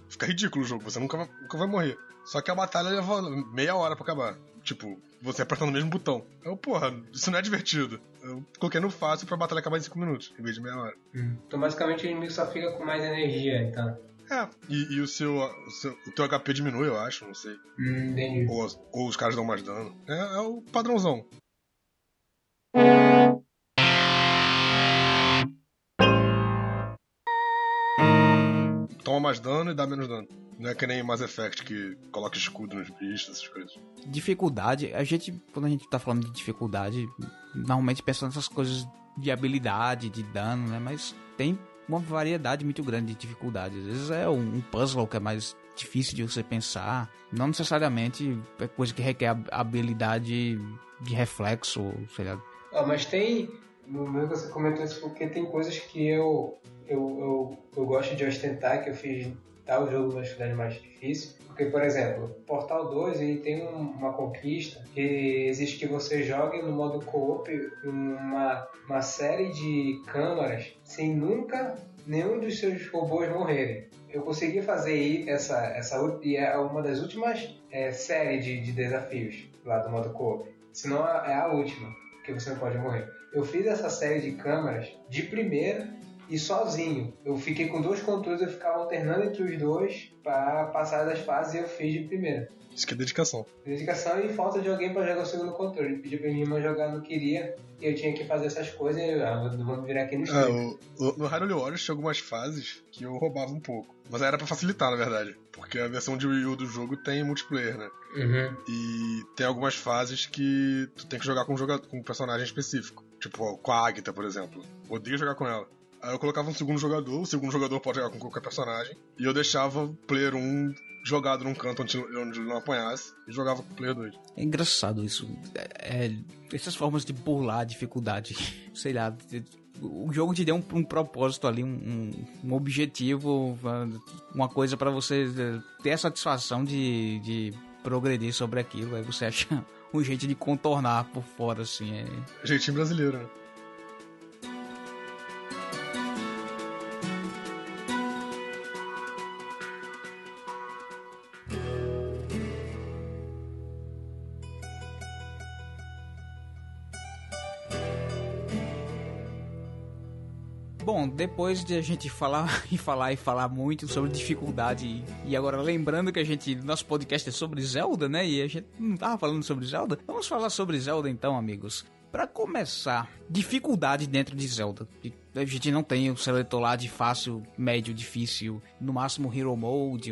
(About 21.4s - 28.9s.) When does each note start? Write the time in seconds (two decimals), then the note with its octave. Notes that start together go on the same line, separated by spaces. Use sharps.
22.75 C#3 G#3 A3 B3
23.78 C3 F3
25.99 A1 G3 C5 D#7 F7 G7
27.27 A#4 A#5
27.97 A2 D#3